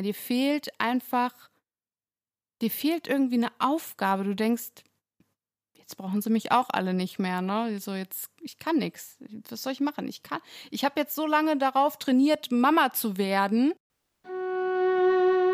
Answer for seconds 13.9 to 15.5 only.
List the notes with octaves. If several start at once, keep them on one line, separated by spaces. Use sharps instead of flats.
F#4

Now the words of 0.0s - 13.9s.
Dir fehlt einfach, dir fehlt irgendwie eine Aufgabe. Du denkst, jetzt brauchen sie mich auch alle nicht mehr, ne? So jetzt, ich kann nix. Was soll ich machen? Ich kann, ich habe jetzt so lange darauf trainiert, Mama zu werden.